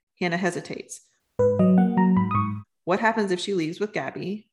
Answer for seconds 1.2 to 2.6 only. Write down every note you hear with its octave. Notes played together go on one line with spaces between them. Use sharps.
G#2 B4
F#3 D#5
A#3 F#5
F#3 A#5
G#2 B5
D#6
G#2 C#6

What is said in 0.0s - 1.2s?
Hannah hesitates.